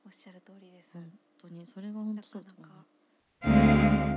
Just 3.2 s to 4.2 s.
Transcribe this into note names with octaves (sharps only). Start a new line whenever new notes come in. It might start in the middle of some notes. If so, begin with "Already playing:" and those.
D2 D3 G#3 C4 F5